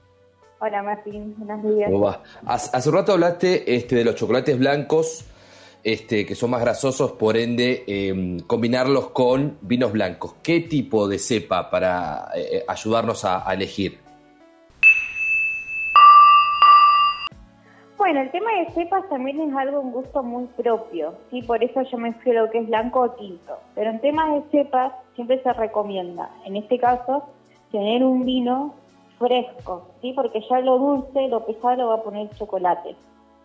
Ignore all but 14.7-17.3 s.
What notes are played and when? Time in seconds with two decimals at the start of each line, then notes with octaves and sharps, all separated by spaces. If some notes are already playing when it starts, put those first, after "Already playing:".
14.83 E7
15.96 D6
16.62 D6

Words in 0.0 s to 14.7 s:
Hola Martín, buenos días. ¿Cómo va? Hace, un rato hablaste este, de los chocolates blancos este, que son más grasosos, por ende, em, combinarlos con vinos blancos. ¿Qué tipo de cepa para eh, ayudarnos a, elegir?